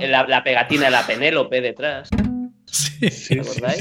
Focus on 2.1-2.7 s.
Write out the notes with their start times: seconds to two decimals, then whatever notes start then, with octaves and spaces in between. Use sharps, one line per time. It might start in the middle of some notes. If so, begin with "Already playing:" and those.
2.12 A#3
2.18 G#3
2.24 B3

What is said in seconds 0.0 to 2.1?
la, la pegatina de la Penélope detrás.